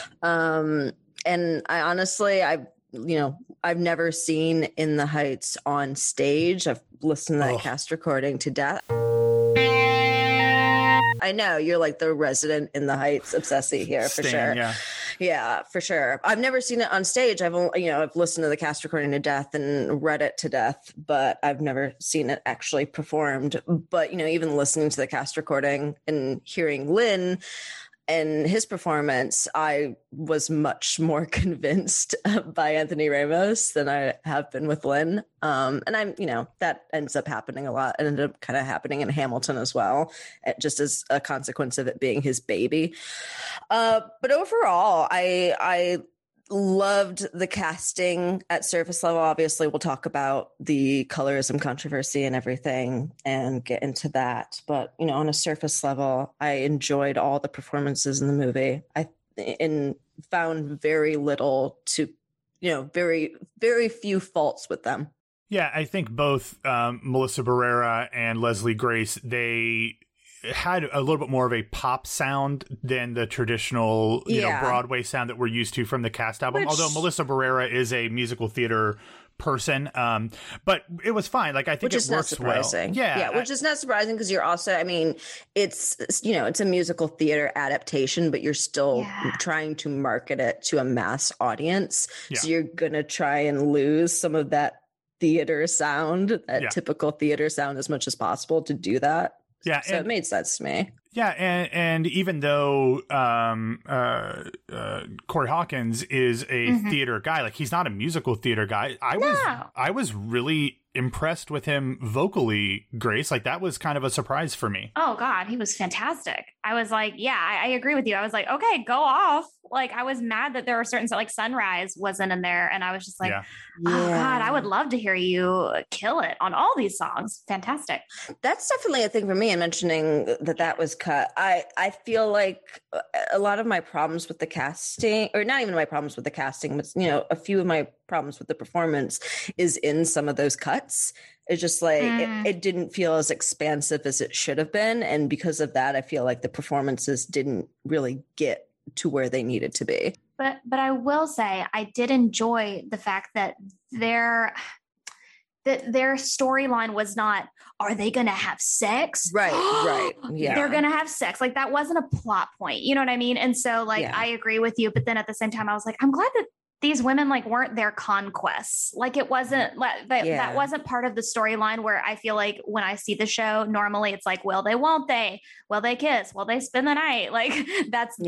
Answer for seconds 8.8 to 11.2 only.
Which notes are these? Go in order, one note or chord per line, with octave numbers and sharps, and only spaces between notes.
A#2
C4
A#5